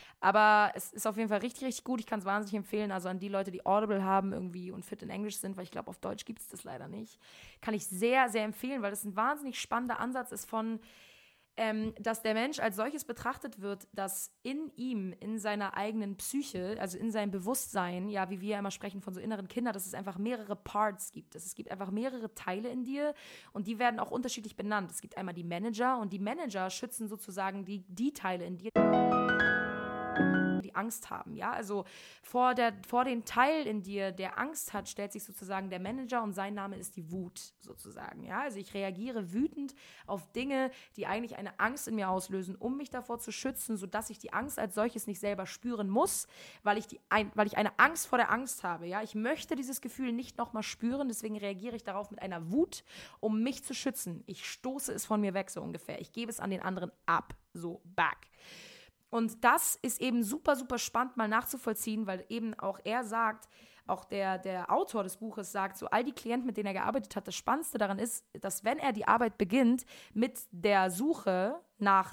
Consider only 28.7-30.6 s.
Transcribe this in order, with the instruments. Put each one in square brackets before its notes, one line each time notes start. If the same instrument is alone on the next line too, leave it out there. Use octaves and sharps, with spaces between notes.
[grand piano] E3 G#3 B3 E5
F#5
D#6
F#6
G#6
F#6
D#3 F#3 C#4 G#6
F#6